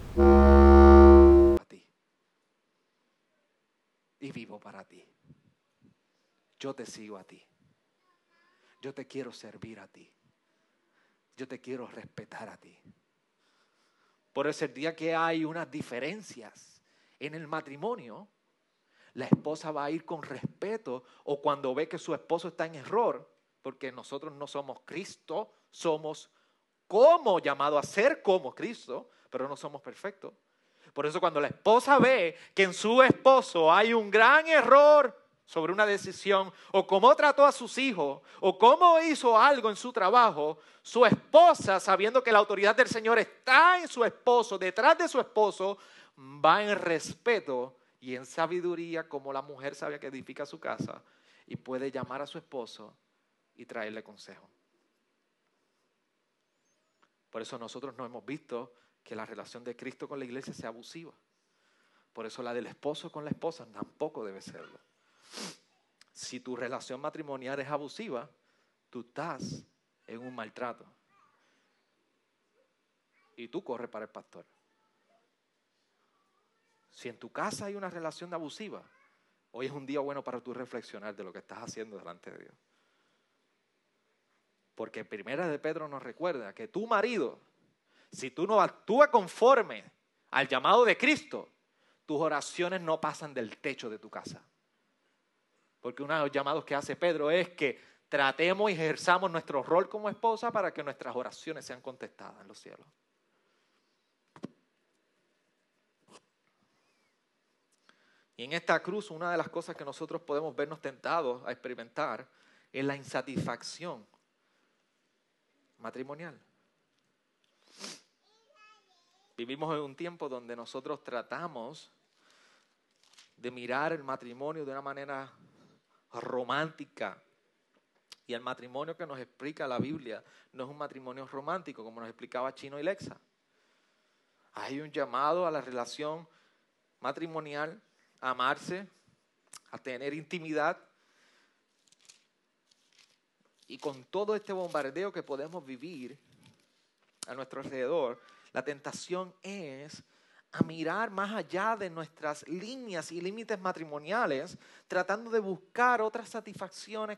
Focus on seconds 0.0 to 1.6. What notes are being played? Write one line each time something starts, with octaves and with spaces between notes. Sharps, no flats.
C#2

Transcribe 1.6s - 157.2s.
a ti y vivo para ti. Yo te sigo a ti. Yo te quiero servir a ti. Yo te quiero respetar a ti. Por eso el día que hay unas diferencias en el matrimonio, la esposa va a ir con respeto o cuando ve que su esposo está en error, porque nosotros no somos Cristo, somos como llamado a ser como Cristo, pero no somos perfectos. Por eso cuando la esposa ve que en su esposo hay un gran error sobre una decisión, o cómo trató a sus hijos, o cómo hizo algo en su trabajo, su esposa, sabiendo que la autoridad del Señor está en su esposo, detrás de su esposo, va en respeto y en sabiduría, como la mujer sabia que edifica su casa, y puede llamar a su esposo y traerle consejo. Por eso nosotros no hemos visto que la relación de Cristo con la iglesia sea abusiva. Por eso la del esposo con la esposa tampoco debe serlo. Si tu relación matrimonial es abusiva, tú estás en un maltrato. Y tú corres para el pastor. Si en tu casa hay una relación abusiva, hoy es un día bueno para tú reflexionar de lo que estás haciendo delante de Dios. Porque primera de Pedro nos recuerda que tu marido si tú no actúas conforme al llamado de Cristo, tus oraciones no pasan del techo de tu casa. Porque uno de los llamados que hace Pedro es que tratemos y ejerzamos nuestro rol como esposa para que nuestras oraciones sean contestadas en los cielos. Y en esta cruz una de las cosas que nosotros podemos vernos tentados a experimentar es la insatisfacción matrimonial. Vivimos en un tiempo donde nosotros tratamos de mirar el matrimonio de una manera romántica. Y el matrimonio que nos explica la Biblia no es un matrimonio romántico, como nos explicaba Chino y Lexa. Hay un llamado a la relación matrimonial, a amarse, a tener intimidad. Y con todo este bombardeo que podemos vivir a nuestro alrededor, la tentación es a mirar más allá de nuestras líneas y límites matrimoniales, tratando de buscar otras satisfacciones